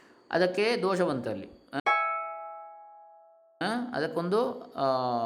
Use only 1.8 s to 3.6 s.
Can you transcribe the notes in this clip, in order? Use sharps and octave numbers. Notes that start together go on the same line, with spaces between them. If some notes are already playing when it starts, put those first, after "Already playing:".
E5 G#5 C#6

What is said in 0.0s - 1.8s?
ಅದಕ್ಕೆ ದೋಷ ಬಂತಲ್ಲಿ